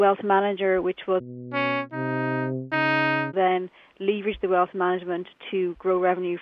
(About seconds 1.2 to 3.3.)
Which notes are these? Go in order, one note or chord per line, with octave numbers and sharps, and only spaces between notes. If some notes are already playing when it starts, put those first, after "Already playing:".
Already playing: B2
C#4
C3 D#4
C#3 D#4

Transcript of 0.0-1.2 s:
wealth manager, which will